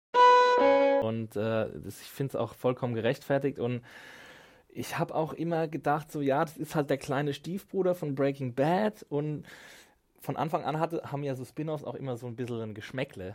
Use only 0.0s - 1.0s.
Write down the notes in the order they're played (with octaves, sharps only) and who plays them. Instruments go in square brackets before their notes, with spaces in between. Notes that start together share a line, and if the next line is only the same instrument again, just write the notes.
[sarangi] B4
C#4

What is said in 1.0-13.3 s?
Und äh, das, ich finde es auch vollkommen gerechtfertigt und ich habe auch immer gedacht, so ja, das ist halt der kleine Stiefbruder von Breaking Bad und von Anfang an hatte, haben ja so Spin-offs auch immer so ein bisschen ein Geschmäckle,